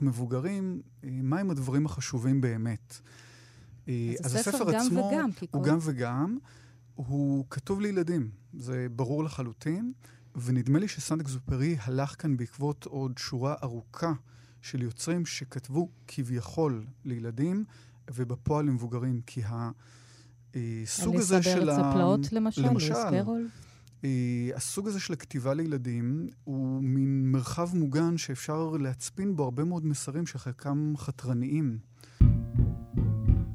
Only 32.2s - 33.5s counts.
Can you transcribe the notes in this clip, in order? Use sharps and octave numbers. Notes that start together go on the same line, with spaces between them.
A#2
A#2
A2
A2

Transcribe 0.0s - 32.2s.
מבוגרים, אה, מהם הדברים החשובים באמת. אה, אז, אז הספר גם עצמו וגם, הוא כל... גם וגם, הוא כתוב לילדים, זה ברור לחלוטין, ונדמה לי שסנט אקזופרי הלך כאן בעקבות עוד שורה ארוכה של יוצרים שכתבו כביכול לילדים, ובפועל למבוגרים, כי הסוג אה, הזה של ה... אליסה בארץ הפלאות למשל, למשל לואיס קרול. Uh, הסוג הזה של הכתיבה לילדים הוא מין מרחב מוגן שאפשר להצפין בו הרבה מאוד מסרים שחלקם חתרניים.